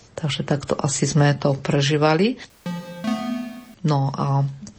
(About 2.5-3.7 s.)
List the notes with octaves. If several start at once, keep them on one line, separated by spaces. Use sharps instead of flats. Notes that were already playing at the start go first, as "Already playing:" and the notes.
F3
A3 B3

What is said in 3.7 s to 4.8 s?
No a